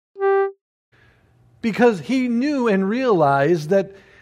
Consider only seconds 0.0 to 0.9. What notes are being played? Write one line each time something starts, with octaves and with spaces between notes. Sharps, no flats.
G4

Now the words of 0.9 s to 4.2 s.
because he knew and realized that